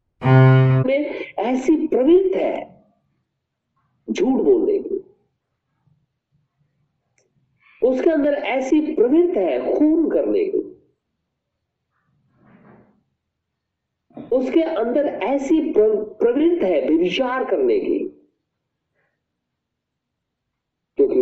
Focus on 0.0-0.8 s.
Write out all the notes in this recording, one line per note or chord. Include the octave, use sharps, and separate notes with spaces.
C3